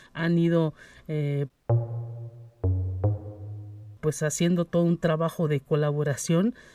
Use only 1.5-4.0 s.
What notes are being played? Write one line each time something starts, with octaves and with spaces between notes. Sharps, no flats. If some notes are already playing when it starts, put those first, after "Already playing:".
A#2
F#2
G#2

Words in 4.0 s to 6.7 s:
pues haciendo todo un trabajo de colaboración